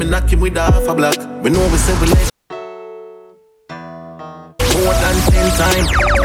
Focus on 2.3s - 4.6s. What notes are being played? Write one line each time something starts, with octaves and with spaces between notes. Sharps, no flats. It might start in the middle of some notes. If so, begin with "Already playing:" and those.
F#3 A4 E5
E2 B4 D5
D#3